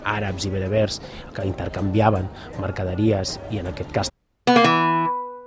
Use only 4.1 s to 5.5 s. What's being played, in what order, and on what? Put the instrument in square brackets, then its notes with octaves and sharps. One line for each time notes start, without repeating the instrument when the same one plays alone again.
[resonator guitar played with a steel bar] B3
A#3
E3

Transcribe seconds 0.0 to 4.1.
àrabs i berebers que intercanviaven mercaderies i en aquest cas